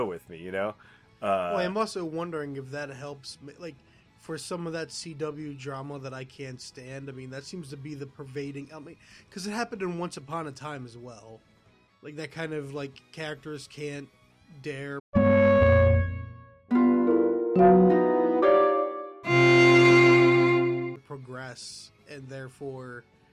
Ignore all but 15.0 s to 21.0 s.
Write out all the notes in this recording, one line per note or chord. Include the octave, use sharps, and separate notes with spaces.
G2 G#3 B3 C#5
A1 F2 A#2
G2 B3 F4
E4 A4 A#4
F#3 B3 F#4 F5
D#4 E4 A#5
G4 C#5 D5 F5 D6
C3 F4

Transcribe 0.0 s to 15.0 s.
with me, you know. Uh, well, I'm also wondering if that helps, like, for some of that CW drama that I can't stand. I mean, that seems to be the pervading. I mean, because it happened in Once Upon a Time as well. Like that kind of like characters can't dare